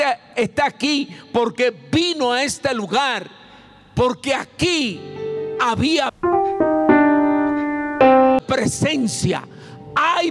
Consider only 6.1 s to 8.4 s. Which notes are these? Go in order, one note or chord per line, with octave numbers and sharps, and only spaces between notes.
F4
G4
D#4
D4
C4